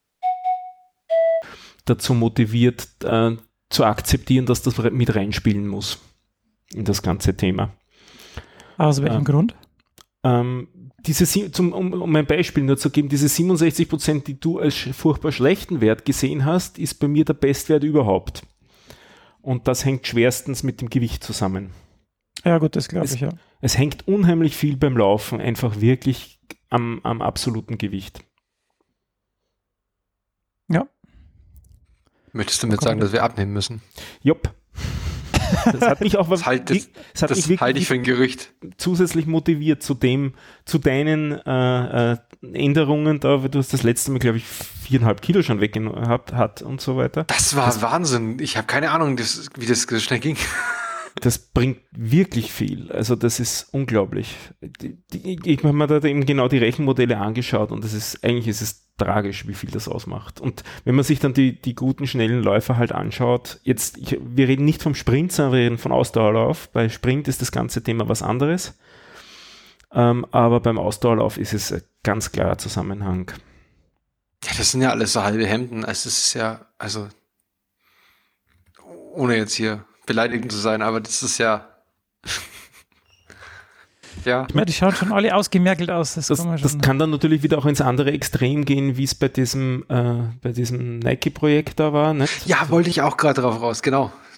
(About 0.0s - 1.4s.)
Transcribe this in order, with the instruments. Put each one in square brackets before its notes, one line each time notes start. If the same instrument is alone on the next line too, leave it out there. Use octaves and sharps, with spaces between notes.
[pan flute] F#5
F#5
E5